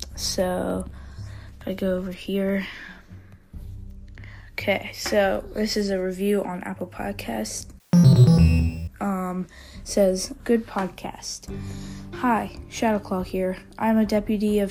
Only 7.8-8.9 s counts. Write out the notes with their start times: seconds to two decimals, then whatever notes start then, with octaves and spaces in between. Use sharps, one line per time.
7.93 F3
8.05 C3
8.16 B2
8.27 E3
8.39 E2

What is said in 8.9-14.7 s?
Um, says good podcast. Hi, Shadowclaw here. I'm a deputy of